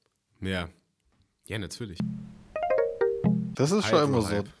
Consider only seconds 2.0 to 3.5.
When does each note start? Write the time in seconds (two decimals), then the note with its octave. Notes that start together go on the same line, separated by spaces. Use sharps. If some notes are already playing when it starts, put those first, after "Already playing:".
Already playing: C3 F3 G#3
2.56 D#5
2.63 F5
2.70 C5 D#5
2.78 A#4 C#5
3.01 G4 A#4
3.24 C3 F3 G#3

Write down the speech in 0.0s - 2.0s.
ja. Ja, natürlich.